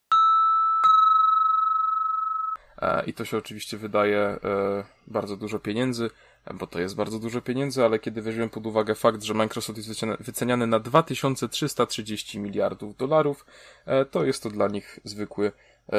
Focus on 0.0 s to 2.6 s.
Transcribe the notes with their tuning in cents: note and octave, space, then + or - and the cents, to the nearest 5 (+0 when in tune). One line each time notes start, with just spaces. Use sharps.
E6 -5
E6 -35